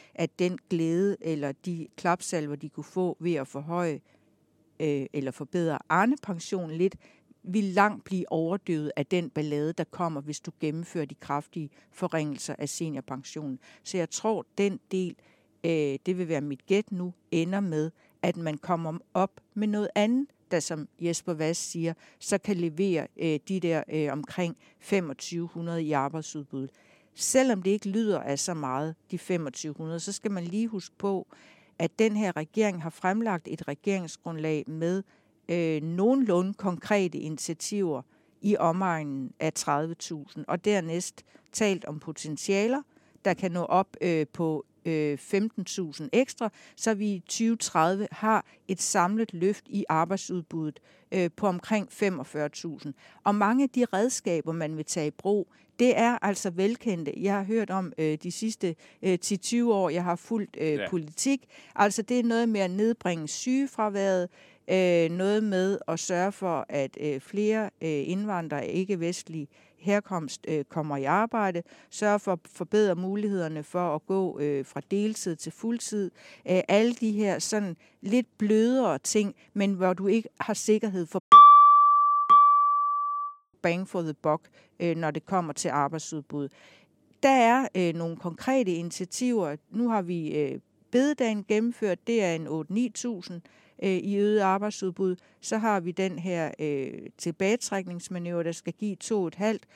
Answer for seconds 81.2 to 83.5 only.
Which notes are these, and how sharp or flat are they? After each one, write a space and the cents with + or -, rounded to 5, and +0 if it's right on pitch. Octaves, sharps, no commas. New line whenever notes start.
D6 -20
D6 -25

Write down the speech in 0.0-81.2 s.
at den glæde eller de klapsalver, de kunne få ved at forhøje øh, eller forbedre Arne-pensionen lidt, vil langt blive overdøvet af den ballade, der kommer, hvis du gennemfører de kraftige forringelser af seniorpensionen. Så jeg tror, den del, øh, det vil være mit gæt nu, ender med, at man kommer op med noget andet, der som Jesper Vass siger, så kan levere øh, de der øh, omkring 2500 i arbejdsudbuddet. Selvom det ikke lyder af så meget, de 2500, så skal man lige huske på, at den her regering har fremlagt et regeringsgrundlag med øh, nogenlunde konkrete initiativer i omegnen af 30.000, og dernæst talt om potentialer, der kan nå op øh, på øh, 15.000 ekstra, så vi i 2030 har et samlet løft i arbejdsudbuddet øh, på omkring 45.000. Og mange af de redskaber, man vil tage i brug, det er altså velkendte. Jeg har hørt om øh, de sidste øh, 10-20 år, jeg har fulgt øh, ja. politik. Altså det er noget med at nedbringe sygefraværet, øh, noget med at sørge for, at øh, flere øh, indvandrere, ikke vestlige herkomst øh, kommer i arbejde, sørge for at forbedre mulighederne for at gå øh, fra deltid til fuldtid. Øh, alle de her sådan lidt blødere ting, men hvor du ikke har sikkerhed for